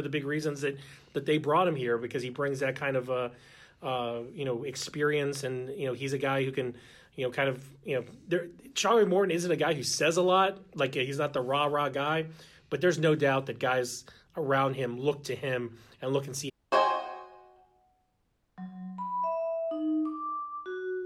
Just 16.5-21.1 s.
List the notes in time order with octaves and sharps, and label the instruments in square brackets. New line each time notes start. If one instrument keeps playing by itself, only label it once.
[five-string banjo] F#4 C5 D#5 G5 G#5
[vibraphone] F#3
B5
E5
D#4
D6
F#4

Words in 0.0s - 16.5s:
the big reasons that that they brought him here because he brings that kind of uh, uh, you know experience, and you know he's a guy who can you know kind of you know there, Charlie Morton isn't a guy who says a lot. Like he's not the rah rah guy, but there's no doubt that guys around him look to him and look and see